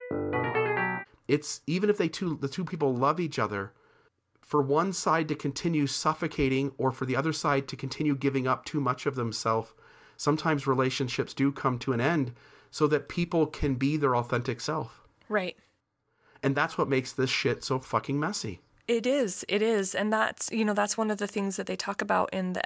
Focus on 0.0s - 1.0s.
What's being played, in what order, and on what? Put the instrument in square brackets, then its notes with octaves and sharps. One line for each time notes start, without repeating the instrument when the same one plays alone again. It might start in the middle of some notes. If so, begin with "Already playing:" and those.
Already playing: [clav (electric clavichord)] B4
G1
B2 B4
A#4
B2 A4
G#4
F#3 G4